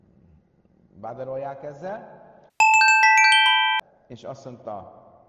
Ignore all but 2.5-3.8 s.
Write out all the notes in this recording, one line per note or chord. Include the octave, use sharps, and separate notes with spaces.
A5 E7
E7
G6
E7
A5 B6
D7
G6
G7
B5 G7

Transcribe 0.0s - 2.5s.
bádarolják ezzel,